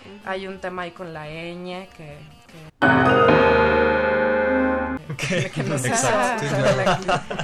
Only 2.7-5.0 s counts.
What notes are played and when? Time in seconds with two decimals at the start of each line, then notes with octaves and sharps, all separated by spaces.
2.82 A1 F2 C3 D#4 F#6
3.06 G#3 G#4 A#4 C5 D#6 F7
3.28 D#2
4.46 C4